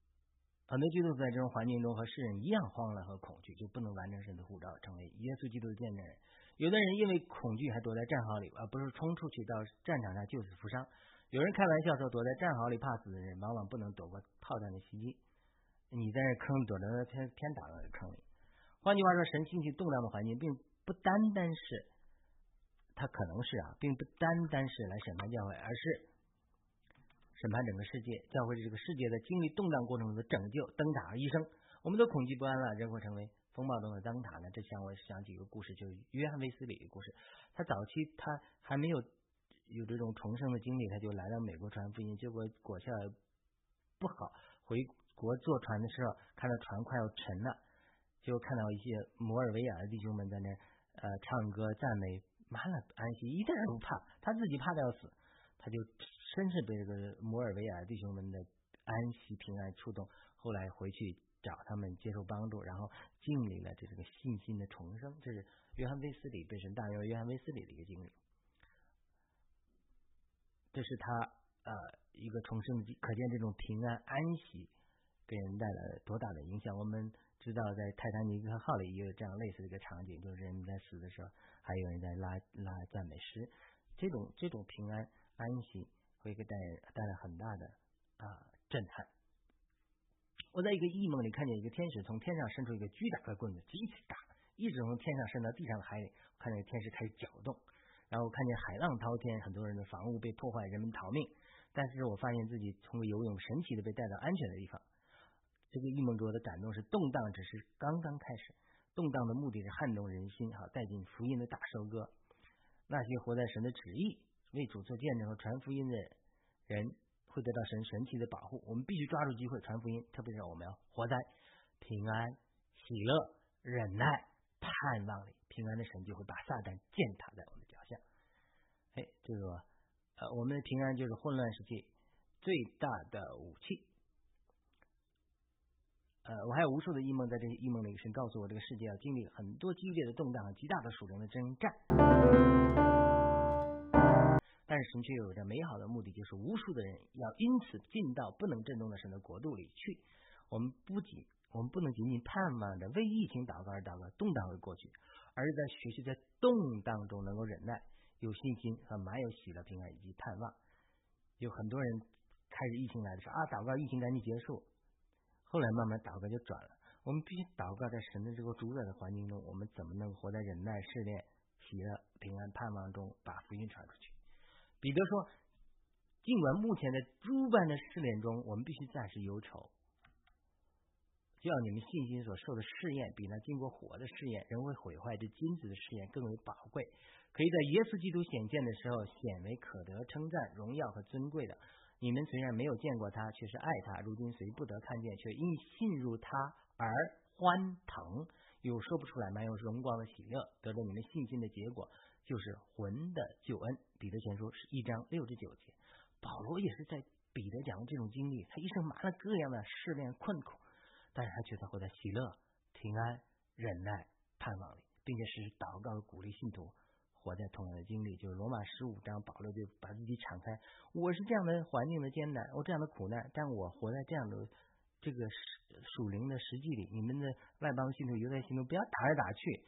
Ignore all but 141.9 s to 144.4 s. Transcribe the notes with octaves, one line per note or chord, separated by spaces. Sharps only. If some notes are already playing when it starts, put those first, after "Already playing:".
Already playing: D2 C3 F3
D4
C4
B3
C4
D4
C2 C3 D#3 D4